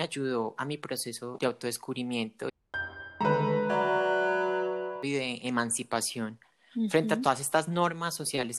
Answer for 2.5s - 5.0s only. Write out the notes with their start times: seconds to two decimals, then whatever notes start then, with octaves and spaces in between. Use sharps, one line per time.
2.74 G6
3.21 D3 D#3 G#3 A3 B4 A#5
3.70 F#3 D5 E5 F#5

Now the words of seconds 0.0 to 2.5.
ayudó a mi proceso de autodescubrimiento